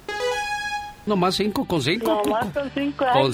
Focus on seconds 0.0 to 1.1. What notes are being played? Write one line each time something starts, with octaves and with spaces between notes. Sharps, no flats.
G#4
B4
G#5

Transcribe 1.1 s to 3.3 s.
nomás cinco con cinco. Nomás Cuco". con cinco. Con